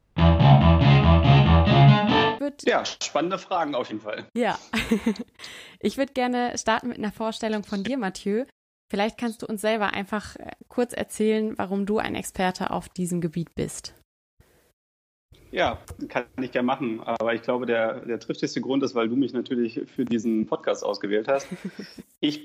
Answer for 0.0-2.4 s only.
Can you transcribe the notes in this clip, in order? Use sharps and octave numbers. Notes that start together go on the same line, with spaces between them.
E2
C#3 G#3
E2
C#3 G#3
E2
C#3 G#3
E2
C#3 G#3
G#3
B3 D4 A4